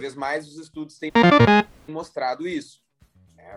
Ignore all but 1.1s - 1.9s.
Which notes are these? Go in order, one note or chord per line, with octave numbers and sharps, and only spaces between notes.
A#3
F3
D4
A#2
G#3